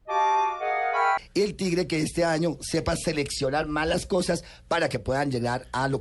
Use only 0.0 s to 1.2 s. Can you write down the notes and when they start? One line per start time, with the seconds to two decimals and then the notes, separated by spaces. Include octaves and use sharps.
0.08 F#4 G4 D#5 F5 A5 D6
0.59 G#4 A#4 D#5 F5 F#5
0.93 E5 G5 G#5 B5 C#6 F6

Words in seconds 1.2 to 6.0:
el tigre que este año sepa seleccionar malas cosas para que puedan llegar a lo